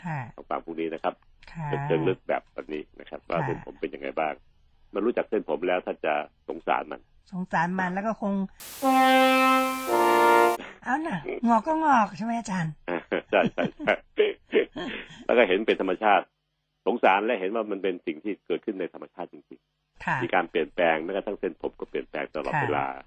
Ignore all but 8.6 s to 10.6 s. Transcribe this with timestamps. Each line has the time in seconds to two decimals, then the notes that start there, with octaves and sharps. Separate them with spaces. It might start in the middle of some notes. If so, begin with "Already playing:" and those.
8.84 C4
9.89 D2 A#3 D4 F4 A#4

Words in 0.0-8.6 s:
ต้องฟังพรุ่งนี้นะครับเป็นเชิงลึกแบบแบบนี้นะครับ ว่าเส้นผมเป็นยังไงบ้างมารู้จักเส้นผมแล้วท่านจะสงสารมันสงสารมันแล้วก็คง